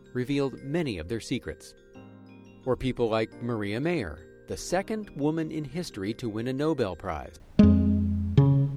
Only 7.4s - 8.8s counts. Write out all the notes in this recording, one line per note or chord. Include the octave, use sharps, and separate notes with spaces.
F2 G#3
C#3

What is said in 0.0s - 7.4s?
revealed many of their secrets. Or people like Maria Mayer, the second woman in history to win a Nobel Prize